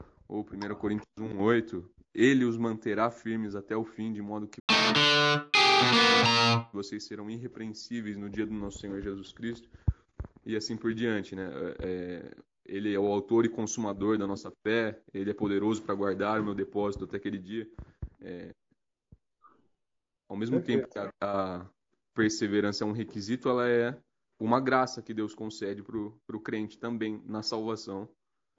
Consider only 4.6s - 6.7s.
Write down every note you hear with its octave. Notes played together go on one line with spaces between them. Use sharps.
A3 D#4
D3
G4 G#4
B2
A#3 B3
A#2 A#5